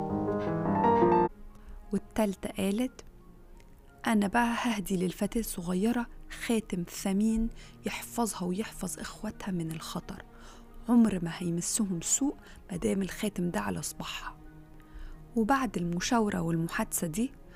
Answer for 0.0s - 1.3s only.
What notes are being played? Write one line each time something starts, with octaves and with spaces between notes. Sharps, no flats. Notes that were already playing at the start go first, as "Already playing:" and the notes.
Already playing: D#3 G3 A5
G#2
G#3
E3
G2
A5
A#3 A#5
F3
A5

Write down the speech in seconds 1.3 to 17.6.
والتالتة قالت أنا بقى ههدي للفتاة الصغيرة خاتم ثمين يحفظها ويحفظ إخواتها من الخطر. عمر ما هيمسهم سوء مادام الخاتم ده على صباحها. وبعد المشاورة والمحادثة دي